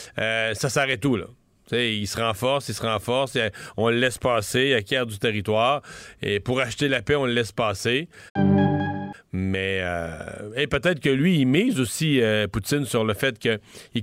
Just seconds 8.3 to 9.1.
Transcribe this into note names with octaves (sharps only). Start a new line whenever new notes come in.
G2 D3 G3 G5
G#5
G#5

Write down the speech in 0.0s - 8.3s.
euh, ça s'arrête tout, là? Il se renforce, il se renforce, on le laisse passer, il acquiert du territoire. Et pour acheter la paix, on le laisse passer.